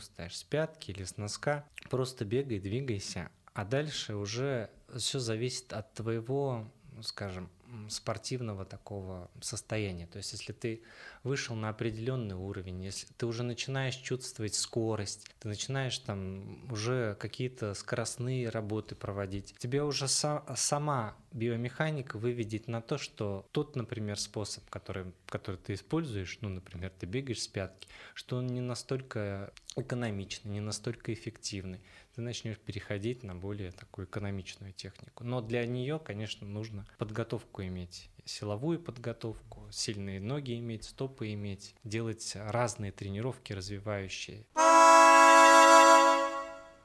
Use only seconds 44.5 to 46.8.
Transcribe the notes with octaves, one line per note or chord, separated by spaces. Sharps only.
C#4 E4